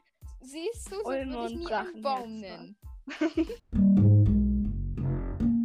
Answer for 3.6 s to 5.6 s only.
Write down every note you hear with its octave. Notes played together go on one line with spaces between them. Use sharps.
G3 A#3
G#2
B1 G#3
F#1
F1
A#3 C#4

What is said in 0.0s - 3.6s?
Siehst du, so Ulme würde ich nie einen Baum nennen.